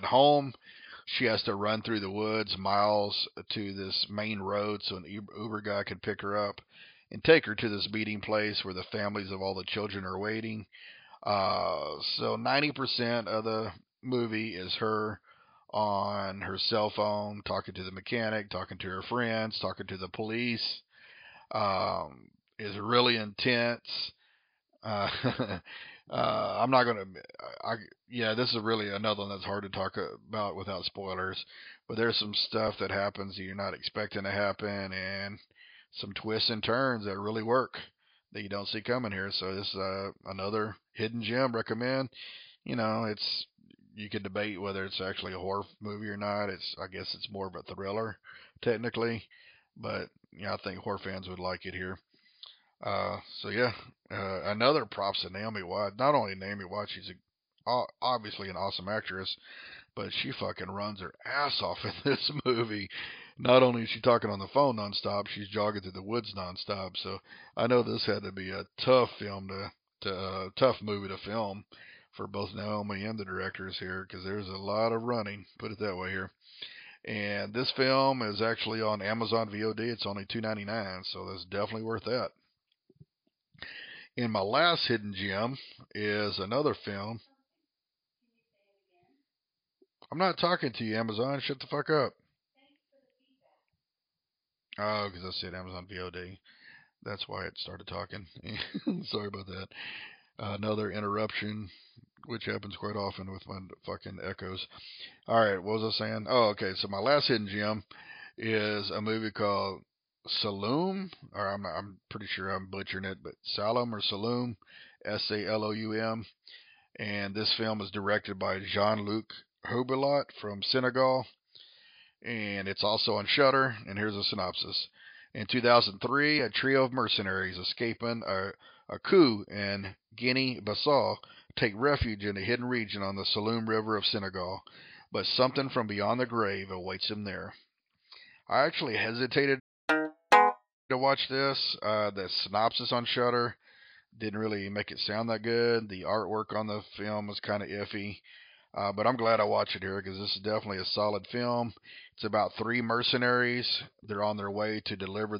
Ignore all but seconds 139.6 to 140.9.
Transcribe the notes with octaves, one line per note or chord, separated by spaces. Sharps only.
D#3
G#3 B3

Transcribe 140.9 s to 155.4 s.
to watch this. Uh, the synopsis on Shudder didn't really make it sound that good. The artwork on the film was kind of iffy. Uh, but I'm glad I watched it here because this is definitely a solid film. It's about three mercenaries. They're on their way to deliver